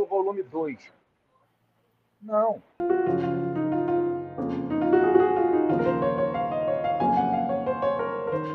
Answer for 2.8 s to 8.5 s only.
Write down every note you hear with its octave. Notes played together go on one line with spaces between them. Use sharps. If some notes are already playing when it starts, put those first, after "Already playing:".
Already playing: F4
F#4
F#1 F#2 F3 F4
F4
D#4
F4
F4
F2 C#3 F3 A#3
D#4
F4
F#4
G#4
F#4
G#4
F4
D#4
D#2 C#3 F3 A#3 F4
A#4
C5
C#5
C#5
F5
D#5
C#5
F5
F2 C#3 F#3 A#3 G#5
F#5
F5
C#5
C5
C#5
A#4
A#4
D#3 C5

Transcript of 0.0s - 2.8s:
volume 2. Não